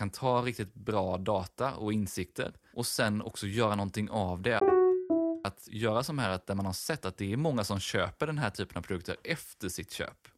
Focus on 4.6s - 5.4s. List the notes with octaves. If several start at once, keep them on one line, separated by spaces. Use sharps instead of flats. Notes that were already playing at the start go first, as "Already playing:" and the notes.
G4
F#4
E4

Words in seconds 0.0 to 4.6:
kan ta riktigt bra data och insikter och sen också göra någonting av det.